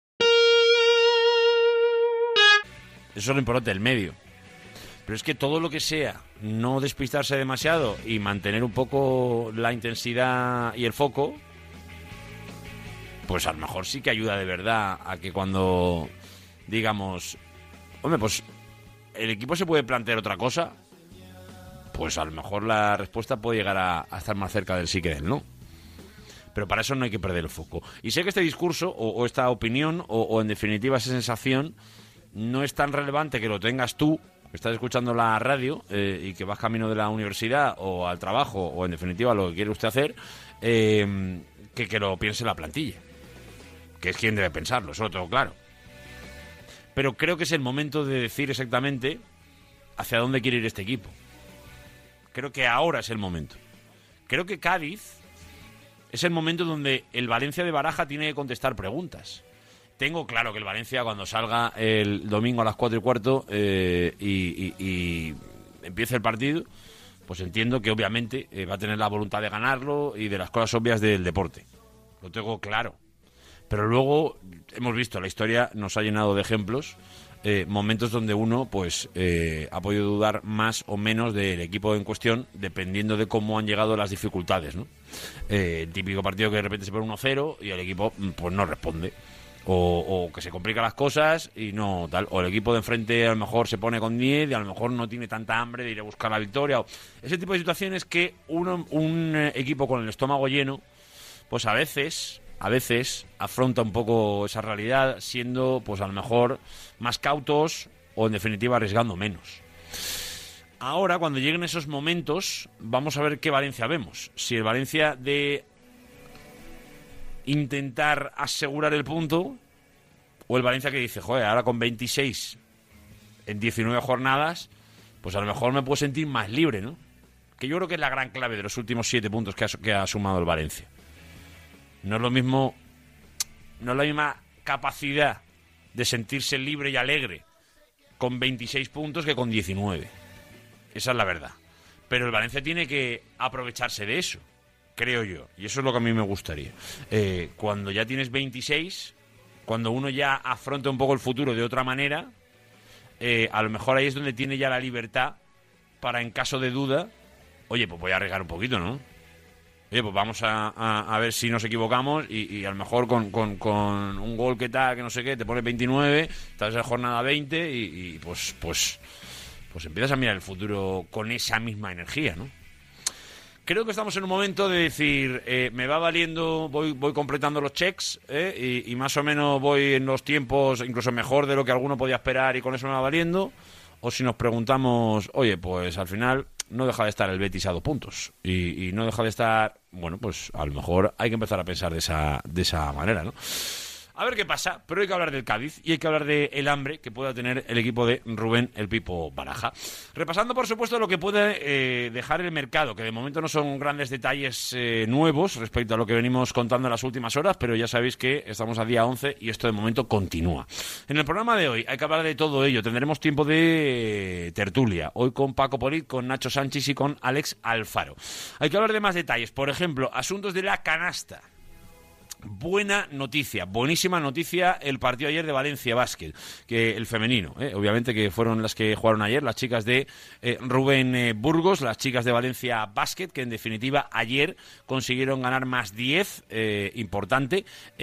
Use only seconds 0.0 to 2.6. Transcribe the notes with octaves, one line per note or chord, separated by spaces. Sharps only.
A#4
G#4